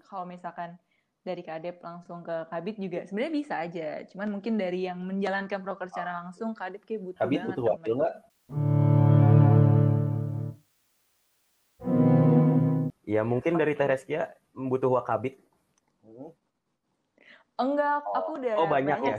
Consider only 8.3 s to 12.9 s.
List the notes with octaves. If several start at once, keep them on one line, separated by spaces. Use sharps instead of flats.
A2 D3
B2 D#3 F3 B3 C4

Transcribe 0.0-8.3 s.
Kalau misalkan dari Kadep langsung ke Kabit juga sebenarnya bisa aja. Cuman mungkin dari yang menjalankan proker secara langsung Kadep kayak butuh Kabit banget butuh wakil nggak?